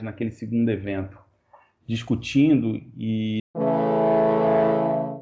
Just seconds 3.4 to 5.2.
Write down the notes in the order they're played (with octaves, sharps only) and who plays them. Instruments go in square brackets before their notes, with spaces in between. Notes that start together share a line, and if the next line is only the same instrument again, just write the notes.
[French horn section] C#3 E3 A3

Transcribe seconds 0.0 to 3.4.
naquele segundo evento discutindo e